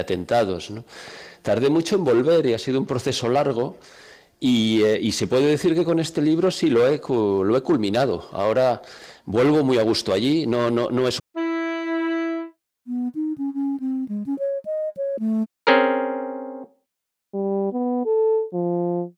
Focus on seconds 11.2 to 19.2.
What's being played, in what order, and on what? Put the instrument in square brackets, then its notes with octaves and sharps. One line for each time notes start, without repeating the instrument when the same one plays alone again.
[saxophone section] E4
[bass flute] B3
D#4
C#4
C#4
C4
G#3
C#4
C#5
D#5
C#5
A3
[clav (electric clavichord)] C4 C#4 G#4 A#4
[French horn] G3
B3
A4
F3